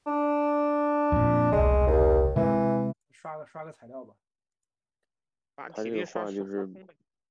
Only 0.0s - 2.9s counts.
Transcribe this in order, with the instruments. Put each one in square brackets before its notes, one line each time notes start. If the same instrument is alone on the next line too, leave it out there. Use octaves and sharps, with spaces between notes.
[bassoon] D4
[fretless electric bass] F2 A#2
[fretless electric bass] E1 C2 [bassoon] G#3
[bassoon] D#2
[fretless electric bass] C3 G#3 [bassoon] E3